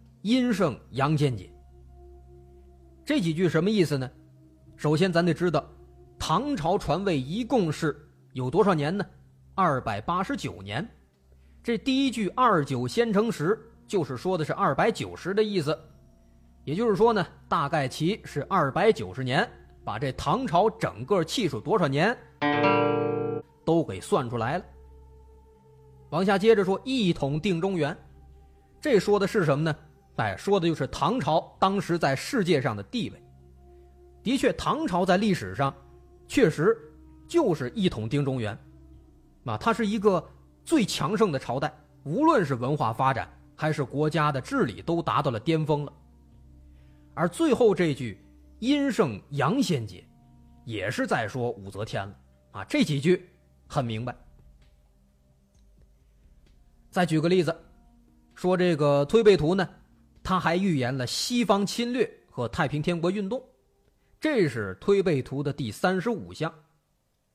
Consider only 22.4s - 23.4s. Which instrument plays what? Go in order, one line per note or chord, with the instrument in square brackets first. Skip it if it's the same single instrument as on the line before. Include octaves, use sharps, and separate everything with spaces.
[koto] D3
A#2
G3